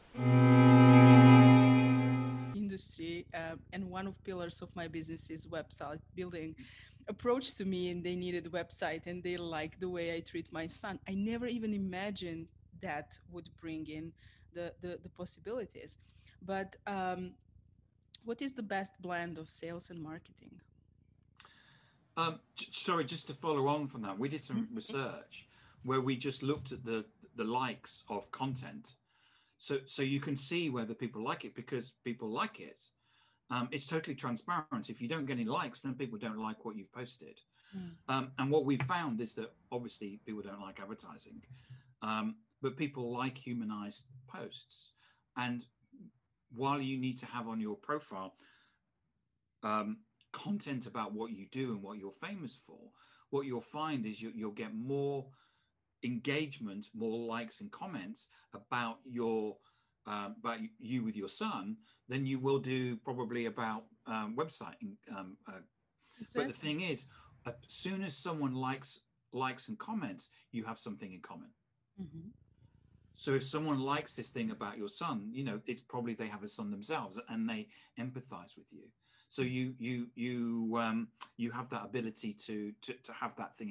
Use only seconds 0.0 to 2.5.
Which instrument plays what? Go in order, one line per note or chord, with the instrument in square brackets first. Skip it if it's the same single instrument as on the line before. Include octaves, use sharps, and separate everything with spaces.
[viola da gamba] B2 C4 G#4